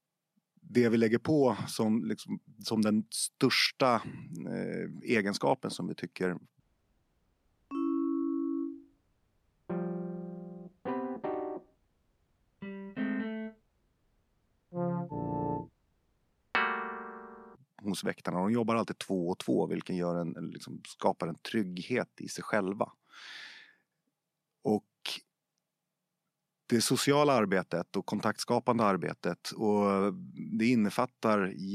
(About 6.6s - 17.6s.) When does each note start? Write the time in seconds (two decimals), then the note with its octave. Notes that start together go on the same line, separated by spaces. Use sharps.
7.71 C#4 E4
9.70 F3 G3
10.85 B3 C4 G4 B4
11.24 D4 D#4 F#4 G4
12.62 G3
12.97 G#3 A3 C4
13.20 A3
14.74 C#3 F3
15.12 A#1 E2 D3 A4 A5
16.55 G3 A3 A#3 F#4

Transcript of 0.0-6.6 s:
Det vi lägger på som, liksom, som den största eh, egenskapen som vi tycker